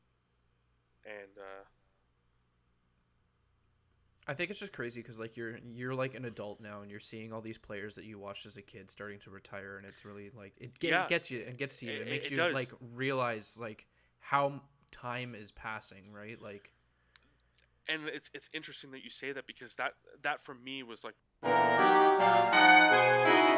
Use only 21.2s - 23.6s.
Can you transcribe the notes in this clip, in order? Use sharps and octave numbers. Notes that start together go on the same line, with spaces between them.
A#2 D3 E3 B3 A#4
F#3 D#4 G4
A#2 F#3 G3 D5 F5
F3 D#4 F#5
B2 G#4 C5 G#5
C#3 D#4 E4 F#4 D#5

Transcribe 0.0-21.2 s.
And uh, I think it's just crazy because like you're you're like an adult now and you're seeing all these players that you watched as a kid starting to retire and it's really like it, get, Yeah. gets you and gets to you. It, It- makes it you does. like realize like how time is passing, right? Like and it's it's interesting that you say that because that that for me was like